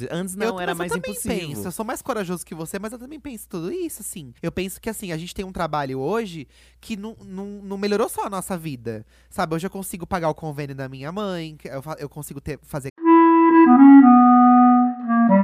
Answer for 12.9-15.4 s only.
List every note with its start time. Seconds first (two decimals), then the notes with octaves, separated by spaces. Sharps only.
13.00 E4
13.51 E4
13.66 B3
13.77 C#4
14.02 B3
15.03 A#3
15.29 G3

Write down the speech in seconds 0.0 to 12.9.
De, antes não, Eu- era mais eu também impossível. Penso, eu sou mais corajoso que você, mas eu também penso tudo isso, assim. Eu penso que, assim, a gente tem um trabalho hoje que não, não, não melhorou só a nossa vida. Sabe, hoje eu consigo pagar o convênio da minha mãe, eu, eu consigo ter, fazer